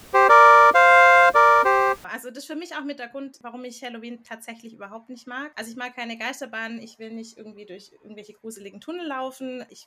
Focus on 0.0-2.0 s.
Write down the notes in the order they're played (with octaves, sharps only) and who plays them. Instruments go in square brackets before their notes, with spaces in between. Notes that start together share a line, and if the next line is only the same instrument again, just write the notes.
[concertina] G4 C5
A#4 D5
C5 F5
A#4 D5
G4 C5